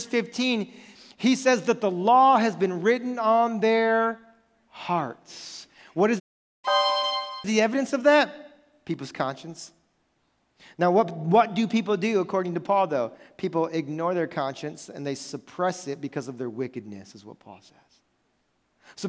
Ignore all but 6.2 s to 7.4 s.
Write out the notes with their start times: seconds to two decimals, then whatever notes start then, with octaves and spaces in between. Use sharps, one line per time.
6.67 D5 G5 B5 C6 D#6 G6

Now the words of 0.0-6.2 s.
15, he says that the law has been written on their hearts. What is